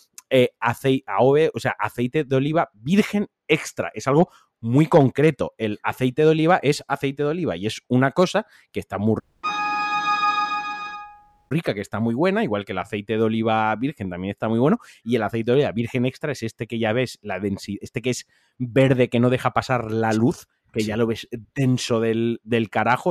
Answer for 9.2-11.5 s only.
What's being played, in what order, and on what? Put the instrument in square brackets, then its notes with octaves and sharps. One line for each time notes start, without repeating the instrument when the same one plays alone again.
[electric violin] G#5 D#6